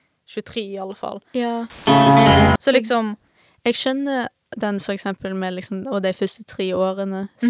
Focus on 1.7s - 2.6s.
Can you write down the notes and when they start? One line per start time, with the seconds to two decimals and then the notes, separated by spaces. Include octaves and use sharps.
1.87 C#3 A3
2.06 C#3
2.17 A3
2.26 F1 G#3
2.37 G#3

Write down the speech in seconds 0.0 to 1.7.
23, i alle fall. ja.